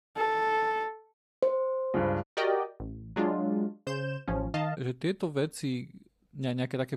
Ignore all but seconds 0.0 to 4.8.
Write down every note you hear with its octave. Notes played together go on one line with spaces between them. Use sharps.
A4
C5
C#2 G2
F#4 G4 A#4 D5 D#5 G5
A1
F#3 G#3 D4 F4
C#3 C5 G6 E7
A1 F3 C#4
D#3 D#5 F5 A5